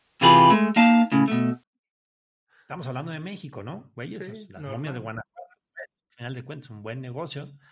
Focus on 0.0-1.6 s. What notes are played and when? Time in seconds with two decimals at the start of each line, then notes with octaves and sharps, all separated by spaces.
0.21 C3 E3 F4 G4 G#4 B4
0.50 G#3 A3
0.76 A#3 D#4 F5 A5
1.12 A2 C#3
1.28 B2 A3